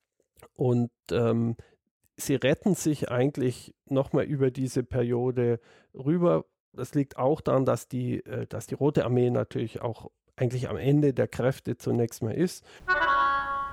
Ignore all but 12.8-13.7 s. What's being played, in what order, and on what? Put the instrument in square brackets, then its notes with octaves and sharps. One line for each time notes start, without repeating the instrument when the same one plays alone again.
[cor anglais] F#4
D4
E4
C#4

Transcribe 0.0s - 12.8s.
und ähm, sie retten sich eigentlich nochmal über diese Periode rüber. Das liegt auch daran, dass die, äh, dass die Rote Armee natürlich auch eigentlich am Ende der Kräfte zunächst mal ist.